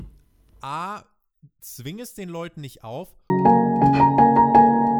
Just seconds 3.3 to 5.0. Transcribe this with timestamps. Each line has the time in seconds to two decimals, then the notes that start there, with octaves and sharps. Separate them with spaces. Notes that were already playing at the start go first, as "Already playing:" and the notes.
Already playing: C#3 F#3 A#5
3.45 A#3 G#5
3.82 C#3 G#5
4.00 A#5
4.18 A#3 G#5
4.36 A#5
4.55 A#3 G#5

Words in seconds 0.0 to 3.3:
A, zwing es den Leuten nicht auf